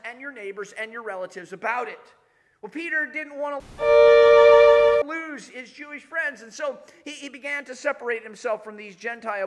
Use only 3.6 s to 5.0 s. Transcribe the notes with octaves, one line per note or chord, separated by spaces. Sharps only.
A#4 D5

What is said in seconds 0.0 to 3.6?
and your neighbors and your relatives about it. Well, Peter didn't want